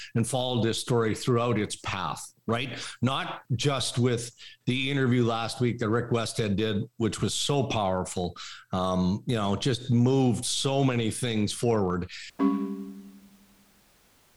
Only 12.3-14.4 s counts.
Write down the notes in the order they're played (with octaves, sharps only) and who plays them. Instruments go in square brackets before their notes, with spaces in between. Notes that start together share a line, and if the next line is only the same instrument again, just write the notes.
[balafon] G3 G#3 C#4 G4 C#6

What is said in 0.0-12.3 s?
and followed this story throughout its path. Right, not just with the interview last week that Rick Westhead did, which was so powerful. Um, you know, just moved so many things forward